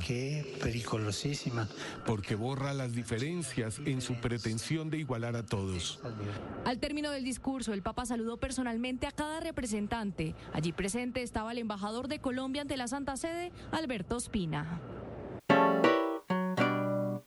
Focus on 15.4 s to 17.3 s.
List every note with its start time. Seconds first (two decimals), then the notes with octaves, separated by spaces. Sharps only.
15.50 F3 G3 A3 C#4 G#4
15.84 E4 G4 A#4 B4 C#5 D5
16.30 F#3
16.57 B2 G3 D4 D5